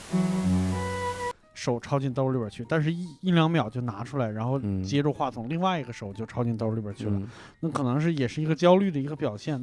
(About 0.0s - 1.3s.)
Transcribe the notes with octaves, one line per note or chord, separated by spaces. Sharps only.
E3 F#3
F#2
B4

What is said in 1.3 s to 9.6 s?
手抄进兜里边去，但是一一两秒就拿出来，然后嗯接住话筒，另外一个手就抄进兜里边去了。嗯那可能是也是一个焦虑的一个表现。